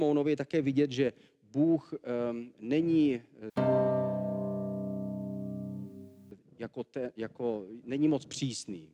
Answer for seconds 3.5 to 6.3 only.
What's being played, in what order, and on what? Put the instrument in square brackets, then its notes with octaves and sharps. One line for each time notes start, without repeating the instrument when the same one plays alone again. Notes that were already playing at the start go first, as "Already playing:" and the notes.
[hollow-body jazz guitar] G2 C3 [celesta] D#5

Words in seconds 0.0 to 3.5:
je také vidět, že Bůh um, není, eh,